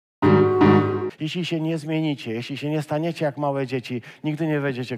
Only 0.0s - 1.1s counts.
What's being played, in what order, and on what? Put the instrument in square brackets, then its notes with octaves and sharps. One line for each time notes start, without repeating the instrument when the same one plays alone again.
[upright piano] G#2 D#3 G3 [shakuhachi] F#4 G4
[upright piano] G#2 D#3 G3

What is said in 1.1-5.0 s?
Jeśli się nie zmienicie, jeśli się nie staniecie jak małe dzieci, nigdy nie wejdziecie